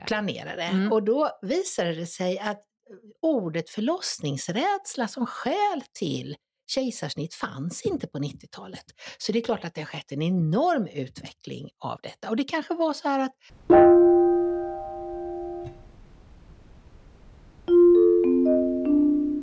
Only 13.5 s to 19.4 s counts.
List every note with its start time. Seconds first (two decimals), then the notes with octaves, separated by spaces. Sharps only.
13.70 F4 D#5 G5
17.68 F4
17.95 A4
18.24 C4
18.45 D#5
18.85 D4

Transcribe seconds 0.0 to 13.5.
planerade. Mm. Och då visade det sig att ordet förlossningsrädsla som skäl till kejsarsnitt fanns inte på 90-talet. Så det är klart att det har skett en enorm utveckling av detta. Och det kanske var så här att